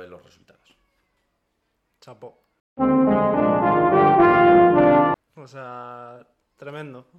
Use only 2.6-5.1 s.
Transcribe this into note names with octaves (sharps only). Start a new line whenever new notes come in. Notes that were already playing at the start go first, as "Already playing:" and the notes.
D#2 D3 G#3 C4
F2 D3 G3 G#3
C2 A#2 F3 G#3 D4
G#1 G#2 D#3 G#3 F4
G2 D3 F3 G4
A#1 G#2 D#3 F4
G#1 G2 F3 G#3
C2 C3 D#3 D4